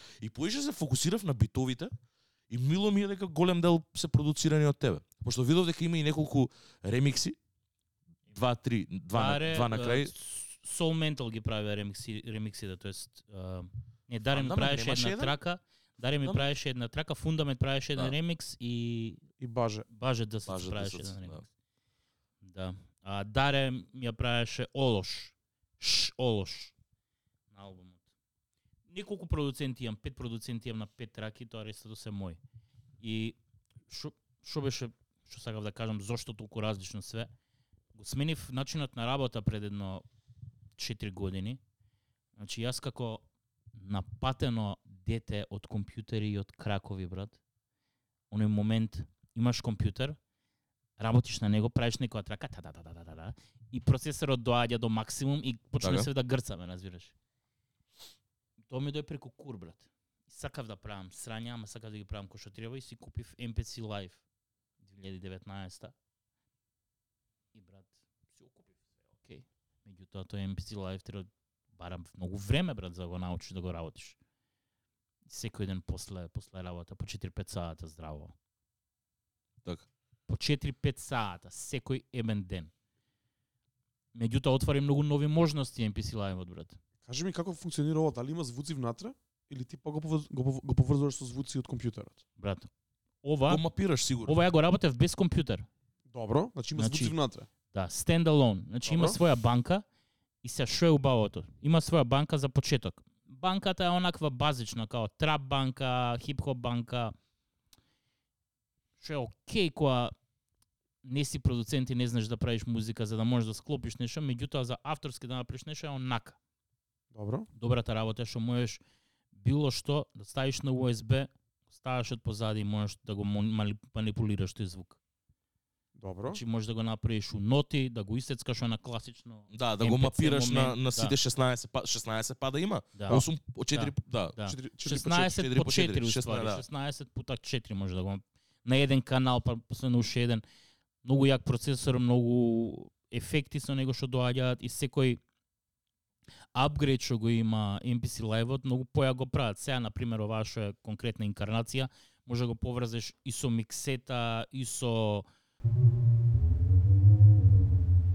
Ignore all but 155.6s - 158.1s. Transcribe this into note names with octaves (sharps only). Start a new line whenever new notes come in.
A#2
B2
A#2
E2
F2
F#2
G2
G#2
G#2
F#2
G2
F#2
F2